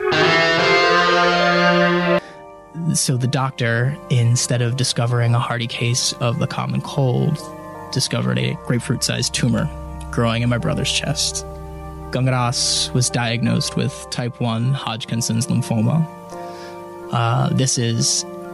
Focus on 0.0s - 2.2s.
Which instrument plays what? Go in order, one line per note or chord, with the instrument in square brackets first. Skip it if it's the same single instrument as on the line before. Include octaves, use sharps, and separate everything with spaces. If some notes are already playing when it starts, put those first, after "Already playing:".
Already playing: [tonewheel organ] F#4 G#4
[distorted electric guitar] D#3
E3
[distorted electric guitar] F3 [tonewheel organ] G4 A4
[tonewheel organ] A4 B4
A#4 C5
D#5
D5
C#5
C5 D5
D5 E5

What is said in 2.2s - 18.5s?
So the doctor, instead of discovering a hearty case of the common cold, discovered a grapefruit sized tumor growing in my brother's chest. Gangadas was diagnosed with type 1 Hodgkinson's lymphoma. Uh, this is